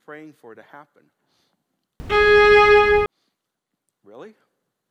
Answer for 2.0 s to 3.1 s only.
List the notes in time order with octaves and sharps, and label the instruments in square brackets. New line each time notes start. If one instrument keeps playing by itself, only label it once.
[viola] G#4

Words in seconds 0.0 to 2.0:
praying for to happen.